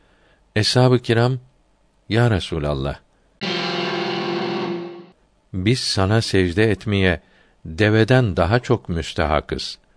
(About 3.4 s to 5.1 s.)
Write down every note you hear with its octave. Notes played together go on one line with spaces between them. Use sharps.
F3 G3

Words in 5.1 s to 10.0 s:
biz sana secde etmeye deveden daha çok müstehakız